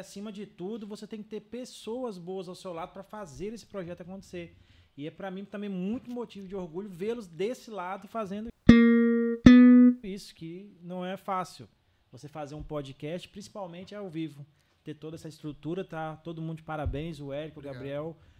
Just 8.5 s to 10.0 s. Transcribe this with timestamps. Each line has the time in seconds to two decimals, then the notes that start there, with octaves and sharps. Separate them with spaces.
8.69 A#3
9.46 B3